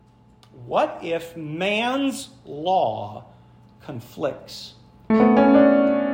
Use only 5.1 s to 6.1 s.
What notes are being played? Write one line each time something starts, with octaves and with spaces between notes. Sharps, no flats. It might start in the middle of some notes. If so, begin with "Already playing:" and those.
Already playing: A3
B3
C#4
D4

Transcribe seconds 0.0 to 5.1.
What if man's law conflicts